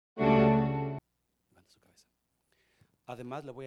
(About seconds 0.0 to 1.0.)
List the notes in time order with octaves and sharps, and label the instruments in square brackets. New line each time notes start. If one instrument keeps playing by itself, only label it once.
[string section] C#2 C#3 G3 D4 F#4 [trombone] A3